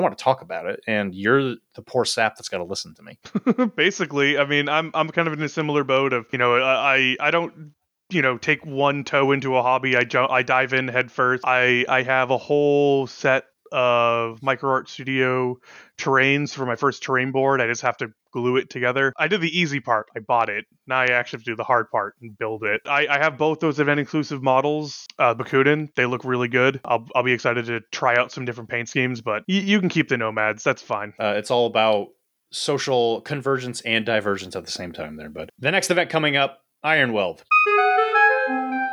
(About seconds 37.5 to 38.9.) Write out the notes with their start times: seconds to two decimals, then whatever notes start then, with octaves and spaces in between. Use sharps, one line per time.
37.51 D#6
37.66 G#4
37.78 F#5
37.97 A4
38.15 G#5
38.29 C5
38.48 C4
38.72 G5